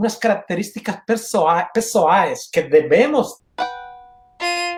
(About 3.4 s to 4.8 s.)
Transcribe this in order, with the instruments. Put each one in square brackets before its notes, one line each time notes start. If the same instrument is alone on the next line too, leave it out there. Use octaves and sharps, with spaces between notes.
[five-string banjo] B4 F#5 G5
[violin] F4 D#7